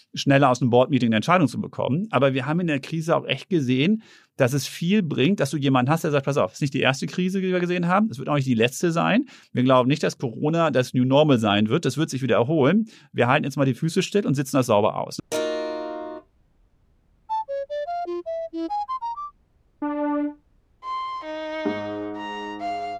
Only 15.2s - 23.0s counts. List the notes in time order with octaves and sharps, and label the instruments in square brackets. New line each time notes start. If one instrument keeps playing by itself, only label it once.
[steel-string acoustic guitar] A#3 D#4 F4 F#4
[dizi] A5
C#5
D5
F5
F4
E5
E4
G#5
C6
A#5
D6
[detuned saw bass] D4
[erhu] C6
D#4
[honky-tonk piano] G#2
[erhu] A#5
F5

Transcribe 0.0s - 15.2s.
schneller aus einem Board-Meeting eine Entscheidung zu bekommen. Aber wir haben in der Krise auch echt gesehen, dass es viel bringt, dass du jemanden hast, der sagt, pass auf, das ist nicht die erste Krise, die wir gesehen haben, es wird auch nicht die letzte sein. Wir glauben nicht, dass Corona das New Normal sein wird, das wird sich wieder erholen. Wir halten jetzt mal die Füße still und sitzen das sauber aus.